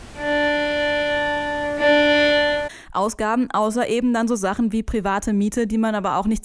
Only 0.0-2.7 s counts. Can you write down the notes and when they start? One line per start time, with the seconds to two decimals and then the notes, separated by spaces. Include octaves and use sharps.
0.18 D4
1.79 D4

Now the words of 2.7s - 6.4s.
Ausgaben Ausgaben, außer eben dann so Sachen wie private Miete, die man aber auch nicht